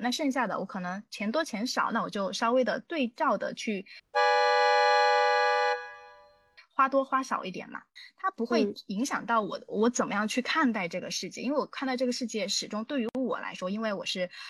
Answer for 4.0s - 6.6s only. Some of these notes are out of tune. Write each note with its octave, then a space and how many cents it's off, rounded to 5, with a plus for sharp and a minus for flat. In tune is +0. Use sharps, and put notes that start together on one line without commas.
B4 +0 D5 +0 G#5 +0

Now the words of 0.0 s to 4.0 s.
那剩下的我可能钱多钱少，那我就稍微的对照的去